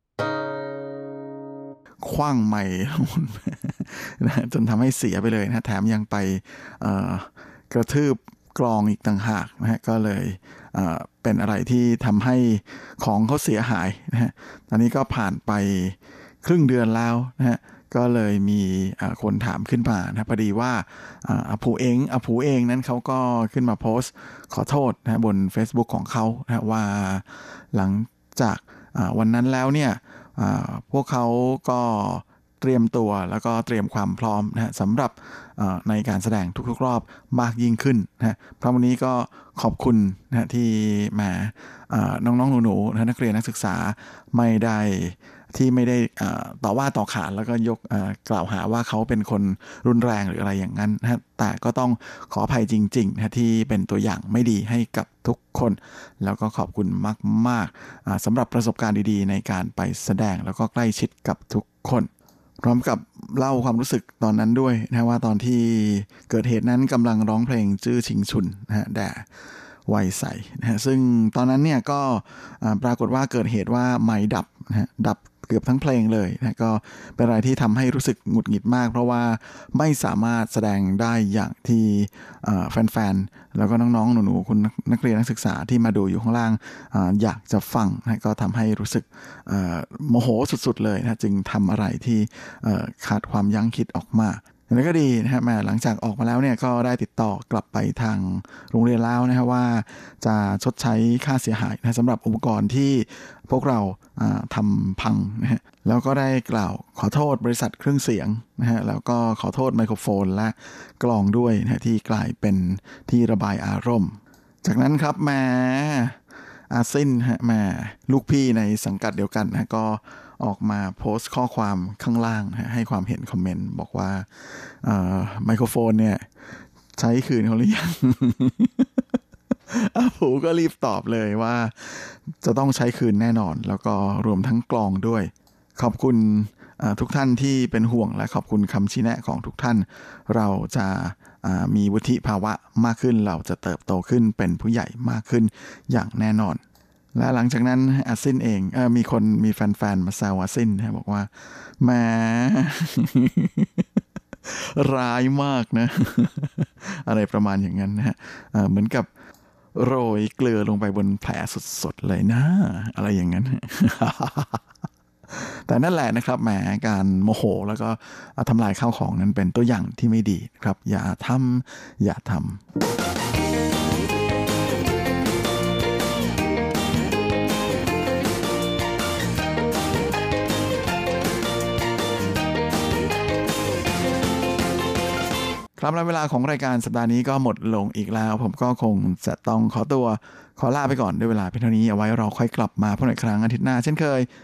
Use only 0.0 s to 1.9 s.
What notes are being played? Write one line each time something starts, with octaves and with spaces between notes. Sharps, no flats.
C#3 D#4